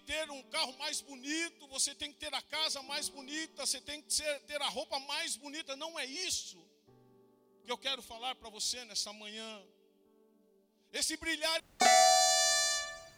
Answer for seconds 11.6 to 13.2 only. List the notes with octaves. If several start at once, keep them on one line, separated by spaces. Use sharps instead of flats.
D5 E5 F#5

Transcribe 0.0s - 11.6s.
ter um carro mais bonito, você tem que ter a casa mais bonita, você tem que ter a roupa mais bonita. Não é isso que eu quero falar para você nessa manhã. Esse brilhar